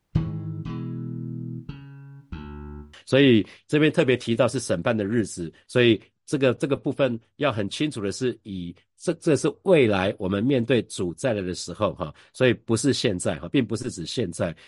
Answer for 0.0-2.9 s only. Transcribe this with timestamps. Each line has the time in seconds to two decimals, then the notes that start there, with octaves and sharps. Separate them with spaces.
0.15 G#2 D#3 E3 G#3
0.65 B2 E3 G#3
1.69 C#3
2.32 D2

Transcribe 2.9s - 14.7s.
所以这边特别提到是审判的日子，所以这个这个部分要很清楚的是，以这这是未来我们面对主再来的时候哈，所以不是现在哈，并不是指现在。